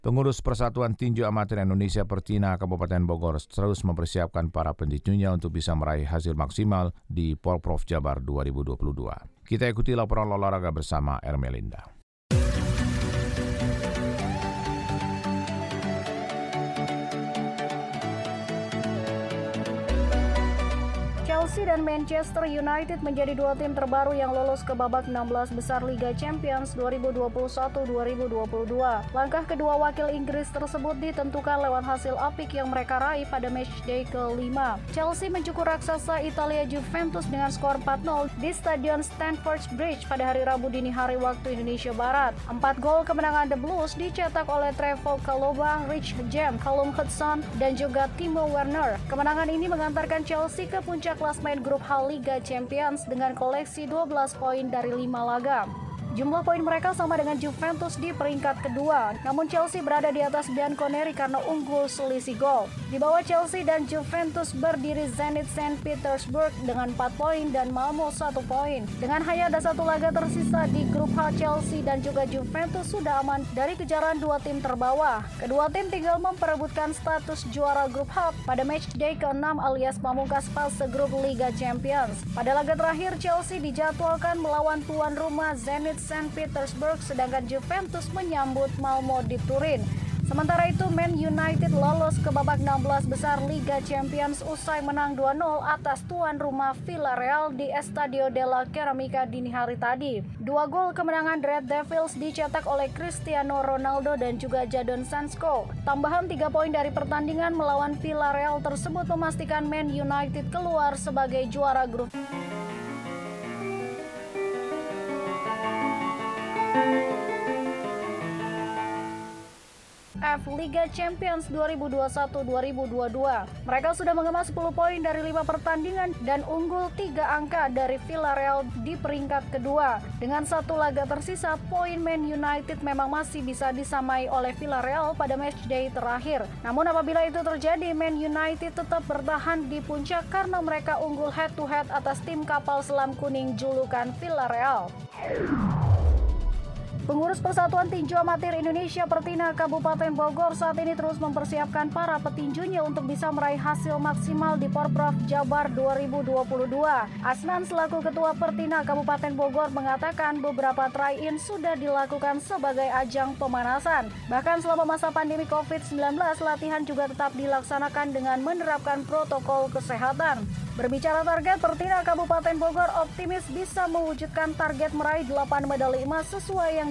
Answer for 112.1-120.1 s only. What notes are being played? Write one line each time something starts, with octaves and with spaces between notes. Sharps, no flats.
C#4
F3
G#3
A#2
C#4
F3
G#3
A#2
G4
B3
D#4
G3
G4
B3
D#4
G3
C#4
F#3
A3
A2
C#4
F#3
A3
A2
A4
C4
F4
G#3
A4
C4
F4
G#3
A2
E3
A3
A2
A2
E3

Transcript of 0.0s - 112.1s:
Pengurus Persatuan Tinju Amatir Indonesia Pertina Kabupaten Bogor terus mempersiapkan para pentinjunya untuk bisa meraih hasil maksimal di Porprov Jabar 2022. Kita ikuti laporan olahraga bersama Ermelinda. Dan Manchester United menjadi dua tim terbaru yang lolos ke babak 16 besar Liga Champions 2021-2022. Langkah kedua wakil Inggris tersebut ditentukan lewat hasil apik yang mereka raih pada matchday ke-5. Chelsea mencukur raksasa Italia Juventus dengan skor 4-0 di Stadion Stamford Bridge pada hari Rabu dini hari waktu Indonesia Barat. Empat gol kemenangan The Blues dicetak oleh Trevor Kaloba, Rich James, Callum Hudson, dan juga Timo Werner. Kemenangan ini mengantarkan Chelsea ke puncak klasmen grup H Liga Champions dengan koleksi 12 poin dari 5 laga. Jumlah poin mereka sama dengan Juventus di peringkat kedua, namun Chelsea berada di atas Bianconeri karena unggul selisih gol. Di bawah Chelsea dan Juventus berdiri Zenit Saint Petersburg dengan 4 poin dan Malmo 1 poin. Dengan hanya ada satu laga tersisa di grup H Chelsea dan juga Juventus sudah aman dari kejaran dua tim terbawah. Kedua tim tinggal memperebutkan status juara grup H pada match day ke-6 alias pamungkas fase grup Liga Champions. Pada laga terakhir Chelsea dijadwalkan melawan tuan rumah Zenit St. Petersburg sedangkan Juventus menyambut Malmo di Turin. Sementara itu, Man United lolos ke babak 16 besar Liga Champions usai menang 2-0 atas tuan rumah Villarreal di Estadio della Ceramica dini hari tadi. Dua gol kemenangan Red Devils dicetak oleh Cristiano Ronaldo dan juga Jadon Sancho. Tambahan tiga poin dari pertandingan melawan Villarreal tersebut memastikan Man United keluar sebagai juara grup